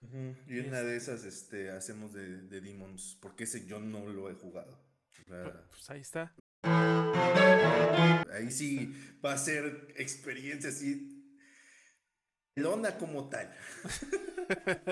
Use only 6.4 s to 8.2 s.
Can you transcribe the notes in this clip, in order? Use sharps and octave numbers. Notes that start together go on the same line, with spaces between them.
A2 E3
B2 F3
F#3 A4 C#5
D#2 A#2 E5
E3 F4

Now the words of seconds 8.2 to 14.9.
Ahí, sí va a ser experiencia así. Lona como tal.